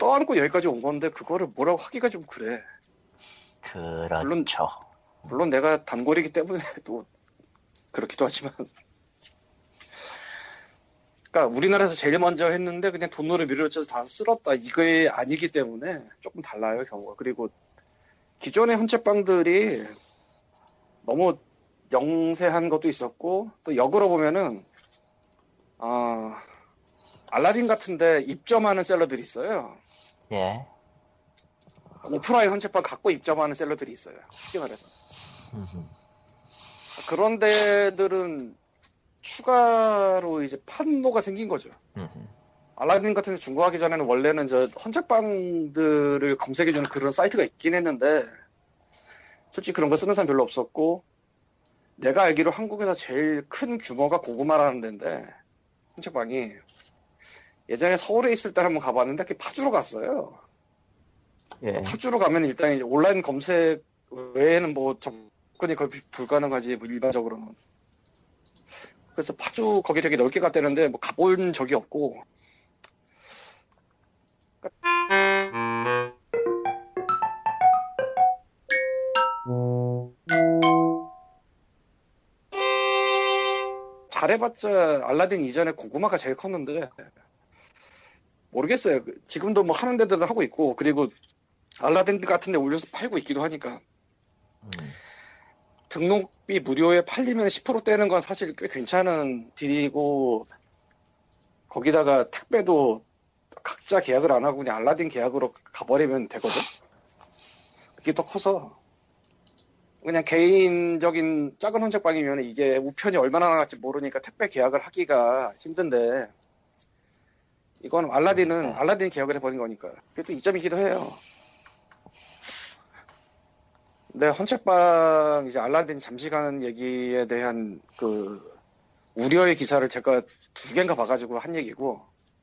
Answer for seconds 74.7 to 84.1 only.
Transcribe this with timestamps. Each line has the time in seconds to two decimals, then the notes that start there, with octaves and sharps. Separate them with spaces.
74.85 F4
75.10 G3
75.53 A#2
75.84 B2
76.34 A#4
76.46 F4
76.65 G5
76.97 F#4
77.09 E6
77.22 A5
77.46 A5
77.61 F#5
77.73 D#6
77.99 C5
78.17 F#5
78.71 C5 G#6 A#6 C#7
79.15 A#5 E6 G6
79.47 B2
80.29 E3 E5 F5 F#6
80.62 F#5 C6
82.54 G4 C5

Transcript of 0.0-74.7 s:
떠안고 여기까지 온 건데 그거를 뭐라고 하기가 좀 그래. 물론- 그렇죠. 물론 내가 단골이기 때문에 또 그렇기도 하지만. 그러니까 우리나라에서 제일 먼저 했는데 그냥 돈으로 밀어쳐서 다 쓸었다 이거에 아니기 때문에 조금 달라요 경우가. 그리고 기존의 헌책방들이 너무 영세한 것도 있었고 또 역으로 보면은 어, 알라딘 같은데 입점하는 셀러들이 있어요. 예. 오프라인 헌책방 갖고 입점하는 셀러들이 있어요. 쉽게 말해서. 그런 데들은 추가로 이제 판로가 생긴 거죠. 알라딘 같은 데 중고하기 전에는 원래는 저 헌책방들을 검색해주는 그런 사이트가 있긴 했는데 솔직히 그런 거 쓰는 사람 별로 없었고 내가 알기로 한국에서 제일 큰 규모가 고구마라는 데인데 헌책방이 예전에 서울에 있을 때 한번 가봤는데 그게 파주로 갔어요. 예. 파주로 가면 일단 이제 온라인 검색 외에는 뭐 접근이 거의 불가능하지 뭐 일반적으로는. 그래서 파주 거기 되게 넓게 갔다는데 뭐 가본 적이 없고. 그러니까